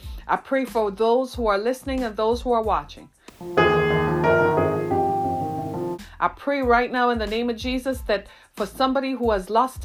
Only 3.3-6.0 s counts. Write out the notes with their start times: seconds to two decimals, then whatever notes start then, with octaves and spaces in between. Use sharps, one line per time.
3.41 F3
3.57 D#2 G#4
3.74 D#2
3.91 D#2
4.07 F3
4.24 G1 A#4
4.41 D#3
4.57 G#1 G#4
4.74 F3
4.91 G#1 G4
5.07 F3
5.24 G#1
5.41 D#3
5.57 C2
5.74 F3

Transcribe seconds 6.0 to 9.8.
I pray right now in the name of Jesus that for somebody who has lost